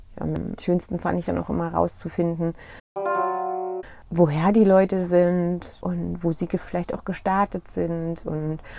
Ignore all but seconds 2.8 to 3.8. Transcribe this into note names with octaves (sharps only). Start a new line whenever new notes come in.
G3
F4
F#3